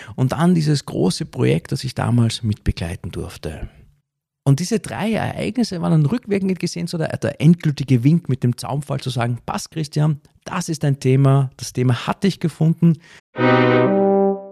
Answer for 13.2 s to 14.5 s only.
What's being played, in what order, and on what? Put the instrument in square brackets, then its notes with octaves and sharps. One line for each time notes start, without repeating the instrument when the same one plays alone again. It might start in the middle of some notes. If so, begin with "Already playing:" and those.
[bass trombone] B2 [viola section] C4 D#4 G4 B4
[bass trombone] G3